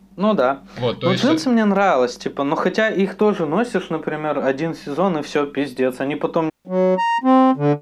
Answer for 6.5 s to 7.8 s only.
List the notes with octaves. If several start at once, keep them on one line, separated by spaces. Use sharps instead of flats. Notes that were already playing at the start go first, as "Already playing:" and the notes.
F#3
A#5
C4
D3